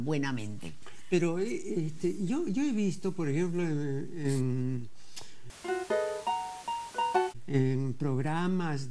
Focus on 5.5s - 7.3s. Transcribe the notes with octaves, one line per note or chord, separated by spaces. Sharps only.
F4 F#4
G#4 A4 B4 D#5
F#5 A#5
A#5
B4 A#5
F#4 F#5 A5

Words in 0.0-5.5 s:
buenamente. Pero eh, este, yo, yo he visto, por ejemplo, en,